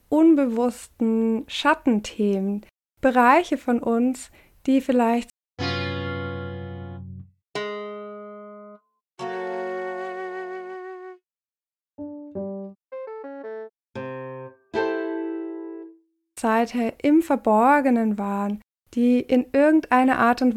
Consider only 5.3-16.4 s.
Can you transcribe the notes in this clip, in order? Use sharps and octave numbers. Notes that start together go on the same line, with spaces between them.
F#2 C3 F#3 B3 C#4 F4
G#3
F#3 A#3 F#4 A4
D4
G3
C5
A4
C#4
A3
C3
E4 G4 A4 C5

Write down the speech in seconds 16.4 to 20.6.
seither im Verborgenen waren, die in irgendeiner Art und